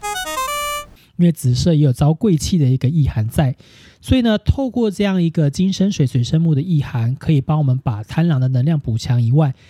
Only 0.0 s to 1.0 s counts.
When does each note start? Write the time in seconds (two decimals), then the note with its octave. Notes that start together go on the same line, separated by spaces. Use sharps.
0.03 G#4
0.14 F#5
0.25 D#4
0.37 C5
0.48 D5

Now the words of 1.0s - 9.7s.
因为紫色也有招贵气的一个意涵在。所以呢，透过这样一个金生水、水生木的意涵，可以帮我们把贪狼的能量补强以外，